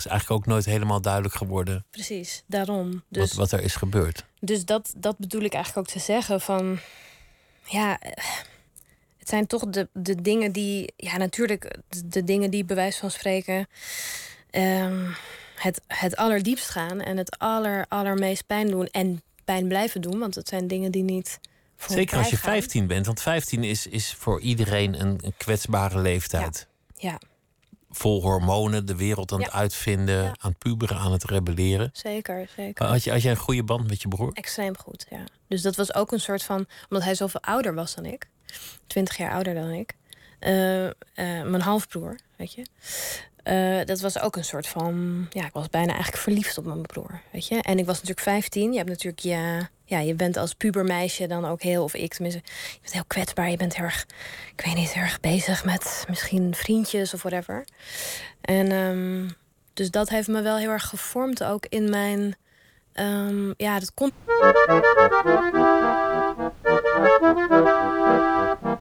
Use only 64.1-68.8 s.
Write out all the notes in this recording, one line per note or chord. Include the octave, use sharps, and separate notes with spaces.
A#4
G2 A4 C#5
A#4 D5
E3 A3 C#5 E5
A#4 D5
G2 A4 C#5
G4 A#4
E3 A3 F4
G4
F4
E2 E4 G4
E3 A#3
E2
E3 A#3
E2 A#4 D5
A#4 D5
E3 G3
A4 C#5
E2 E4
F4
E3 G3 E4
E4 G4
G2
E3 G3 A#3
G2
E3 G3 A#3